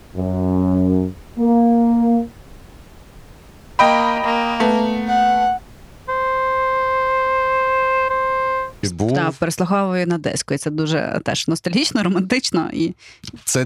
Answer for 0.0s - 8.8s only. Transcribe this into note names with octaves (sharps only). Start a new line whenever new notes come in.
F#2
A#3
A#3 D#5 G5 B5
A#3
A3 B3
F#5
C5
C5